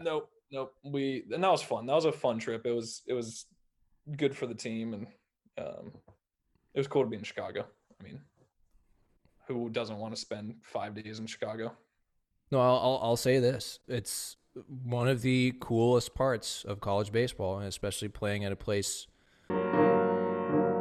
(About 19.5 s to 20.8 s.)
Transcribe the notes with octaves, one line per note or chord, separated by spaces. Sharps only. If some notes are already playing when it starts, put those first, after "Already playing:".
Already playing: G2 F#3 A#3
G2 F#3 A#3
G2 F#3 A#3